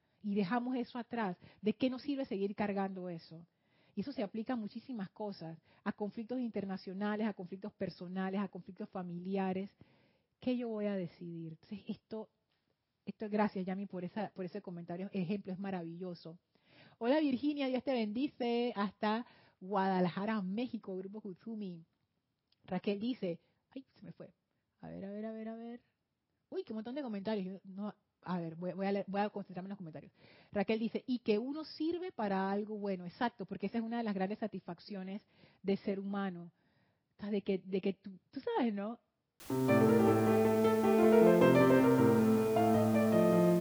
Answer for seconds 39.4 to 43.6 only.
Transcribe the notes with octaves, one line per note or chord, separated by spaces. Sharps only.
C3
A2 D5
A4
A2 A#4
G4
A2 A4
A3 G4
A3 A4
A3 A4
A3 G4
F4
A3
A#4
F3
C5
C3 C5
D5
C3
C5
C3 A#4
A2 A#4
A3
A3
A2 F5
A2 D#5
A3 D5
F3 D#5
F3